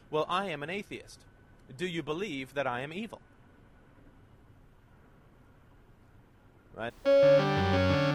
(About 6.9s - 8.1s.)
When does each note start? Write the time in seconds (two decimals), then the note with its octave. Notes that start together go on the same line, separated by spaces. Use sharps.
7.06 C#4 C#5
7.22 D3
7.39 G3
7.57 F#2
7.73 C#4
7.90 D3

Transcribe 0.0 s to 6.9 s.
Well, I am an atheist. Do you believe that I am evil? Right?